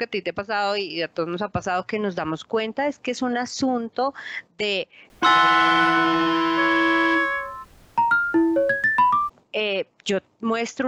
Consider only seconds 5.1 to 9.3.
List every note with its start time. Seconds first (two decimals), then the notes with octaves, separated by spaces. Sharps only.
5.23 E4 F#5 G#5 C6 E6 A6
6.58 C#5
7.98 A#5
8.11 F6
8.34 E4
8.56 C#5
8.69 G#6
8.84 A6
8.98 B5
9.12 D6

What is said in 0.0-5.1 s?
que a ti te ha pasado y a todos nos ha pasado que nos damos cuenta, es que es un asunto de